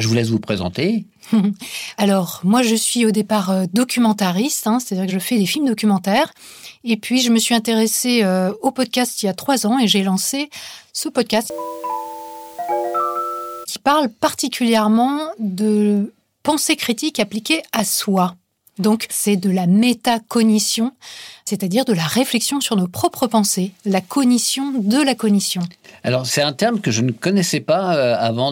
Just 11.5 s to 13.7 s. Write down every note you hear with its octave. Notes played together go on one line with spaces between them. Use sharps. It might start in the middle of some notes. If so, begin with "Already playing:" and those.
Already playing: E4 B4 D5
B5
B5
A5
F5
F4 B4 D5 G#5
F5
E6
D6
E6